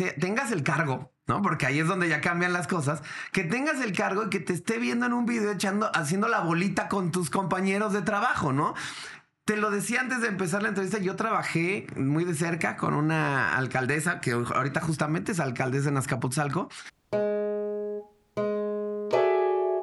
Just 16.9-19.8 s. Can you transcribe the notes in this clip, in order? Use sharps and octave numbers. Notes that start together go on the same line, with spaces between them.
G#3
G#3
F#4 G#4 A4 D5 E5 G#5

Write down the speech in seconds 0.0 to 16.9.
tengas el cargo, ¿no? Porque ahí es donde ya cambian las cosas. Que tengas el cargo y que te esté viendo en un video echando, haciendo la bolita con tus compañeros de trabajo, ¿no? Te lo decía antes de empezar la entrevista, yo trabajé muy de cerca con una alcaldesa que ahorita justamente es alcaldesa en Azcapotzalco.